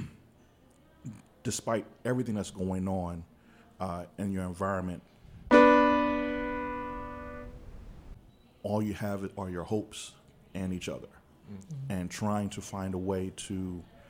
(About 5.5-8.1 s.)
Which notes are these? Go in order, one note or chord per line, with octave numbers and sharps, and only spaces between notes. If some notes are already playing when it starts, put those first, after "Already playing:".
B3 D4 B4